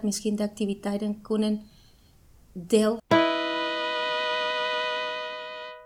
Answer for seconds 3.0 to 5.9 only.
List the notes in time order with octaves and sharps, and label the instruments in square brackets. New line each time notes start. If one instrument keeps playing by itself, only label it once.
[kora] E4 [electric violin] B4 D#5